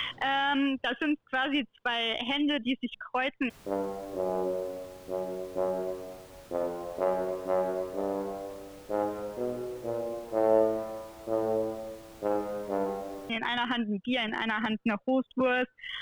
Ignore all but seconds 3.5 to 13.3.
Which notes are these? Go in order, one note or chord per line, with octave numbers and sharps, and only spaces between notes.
G2
F#2
F#2
F#2
F2
F#2
F#2
G2
G#2
B2
A#2
A2
A2
G#2
G2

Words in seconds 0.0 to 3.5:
Ähm, das sind quasi zwei Hände, die sich kreuzen.